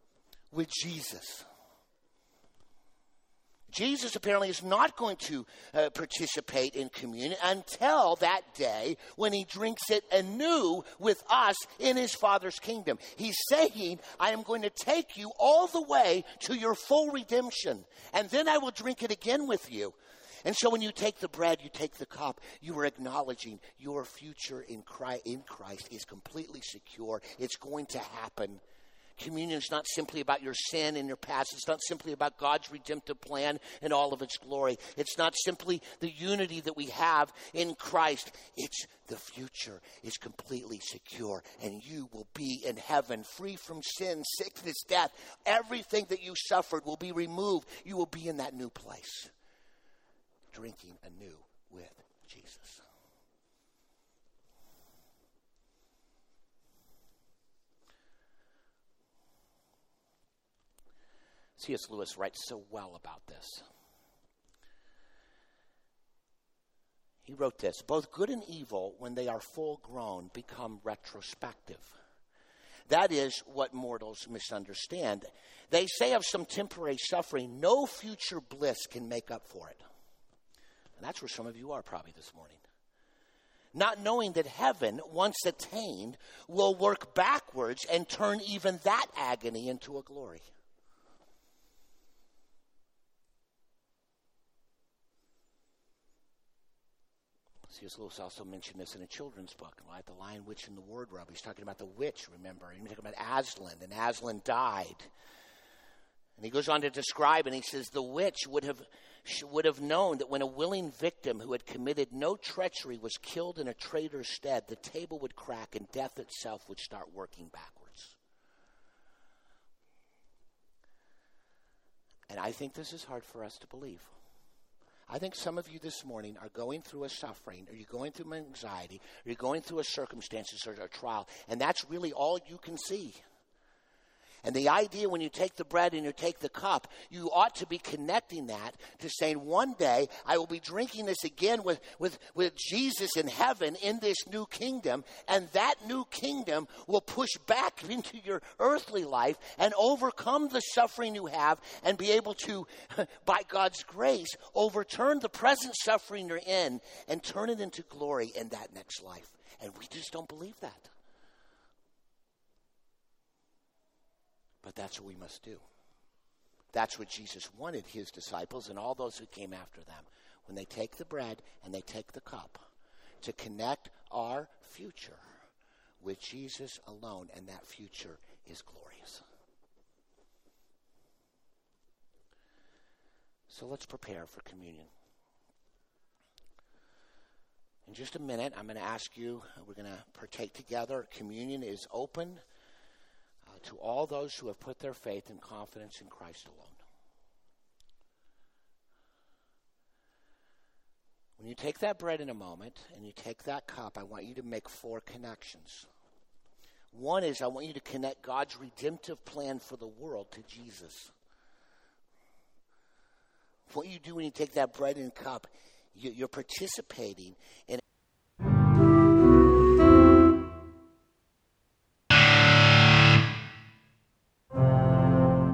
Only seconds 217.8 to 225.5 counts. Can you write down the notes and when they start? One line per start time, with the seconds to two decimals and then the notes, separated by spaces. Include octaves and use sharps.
218.42 G1 A#2 G3
218.77 E4 G4
219.18 C2 C#3 B3 F#4
219.78 G#1 E2 C4 E4
222.11 A2 D3
224.54 A1 F2 C3 C4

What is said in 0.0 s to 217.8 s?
with Jesus. Jesus apparently is not going to uh, participate in communion until that day when he drinks it anew with us in his Father's kingdom. He's saying, I am going to take you all the way to your full redemption, and then I will drink it again with you. And so when you take the bread, you take the cup, you are acknowledging your future in Christ, in Christ is completely secure. It's going to happen Communion is not simply about your sin and your past. It's not simply about God's redemptive plan and all of its glory. It's not simply the unity that we have in Christ. It's the future is completely secure and you will be in heaven free from sin, sickness, death. Everything that you suffered will be removed. You will be in that new place, drinking anew with Jesus. C.S. Lewis writes so well about this. He wrote this Both good and evil, when they are full grown, become retrospective. That is what mortals misunderstand. They say of some temporary suffering, no future bliss can make up for it. And that's where some of you are probably this morning. Not knowing that heaven, once attained, will work backwards and turn even that agony into a glory. C.S. Lewis also mentioned this in a children's book, right? The Lion, Witch, and the Wardrobe. He's talking about the witch, remember? He's talking about Aslan, and Aslan died. And he goes on to describe, and he says, the witch would have, would have known that when a willing victim who had committed no treachery was killed in a traitor's stead, the table would crack and death itself would start working backwards. And I think this is hard for us to believe. I think some of you this morning are going through a suffering, or you're going through an anxiety, or you're going through a circumstances or a trial, and that's really all you can see. And the idea when you take the bread and you take the cup, you ought to be connecting that to saying, one day I will be drinking this again with, with, with Jesus in heaven in this new kingdom. And that new kingdom will push back into your earthly life and overcome the suffering you have and be able to, by God's grace, overturn the present suffering you're in and turn it into glory in that next life. And we just don't believe that. But that's what we must do. That's what Jesus wanted his disciples and all those who came after them. When they take the bread and they take the cup, to connect our future with Jesus alone, and that future is glorious. So let's prepare for communion. In just a minute, I'm going to ask you, we're going to partake together. Communion is open uh, to all those who have put their faith and confidence in Christ alone. When you take that bread in a moment and you take that cup, I want you to make four connections. One is I want you to connect God's redemptive plan for the world to Jesus. What you do when you take that bread and cup you're participating in